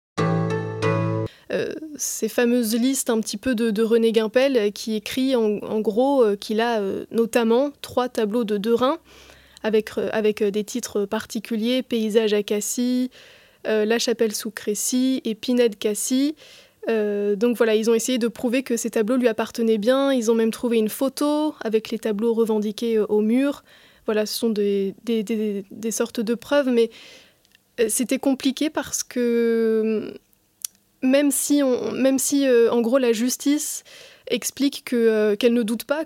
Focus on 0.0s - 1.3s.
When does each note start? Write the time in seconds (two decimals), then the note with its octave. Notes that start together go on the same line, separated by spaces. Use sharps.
0.18 A2 E3 G4
0.50 A4
0.82 A2 E3 B4